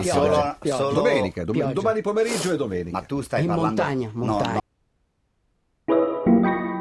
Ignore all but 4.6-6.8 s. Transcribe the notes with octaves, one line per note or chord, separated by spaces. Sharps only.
E4 G#4 B4 C#5 D#5 E5
F#3 A#3 E4 F4 G4
D#5 G5 B5 C#6 A#6